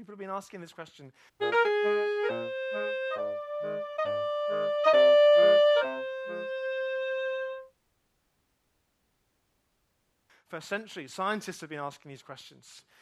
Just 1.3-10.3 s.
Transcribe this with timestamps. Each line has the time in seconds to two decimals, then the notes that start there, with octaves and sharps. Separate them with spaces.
1.40 A#2 G#4
1.52 A#4
1.64 G#4
1.85 G#3
2.24 A#4
2.28 A#2 C5
2.72 G#3
3.10 D#5
3.16 G#2 D5
3.61 D#3 G#3
3.99 D#5
4.04 G#2 D5
4.49 D#3 G#3
4.84 D#5
4.93 C3 D5
5.36 F3 G#3
5.75 A#4
5.81 C3 C5
6.25 F3 G#3